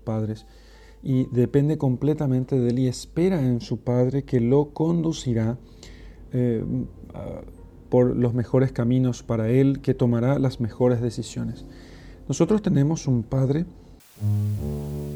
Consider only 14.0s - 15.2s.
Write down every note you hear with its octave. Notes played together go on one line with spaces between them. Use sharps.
G#2
D2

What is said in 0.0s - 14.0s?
padres y depende completamente de él y espera en su padre que lo conducirá eh, por los mejores caminos para Él, que tomará las mejores decisiones. Nosotros tenemos un Padre